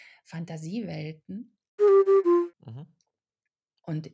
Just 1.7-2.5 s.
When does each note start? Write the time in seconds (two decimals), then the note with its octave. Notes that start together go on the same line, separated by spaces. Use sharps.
1.80 G#4
1.88 G4
2.06 G4
2.25 F4